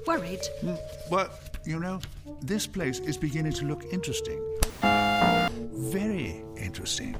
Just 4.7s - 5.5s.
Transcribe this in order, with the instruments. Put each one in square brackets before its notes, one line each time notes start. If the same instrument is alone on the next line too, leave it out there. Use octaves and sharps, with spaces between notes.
[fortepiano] G#2 [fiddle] F5
[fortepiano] A#1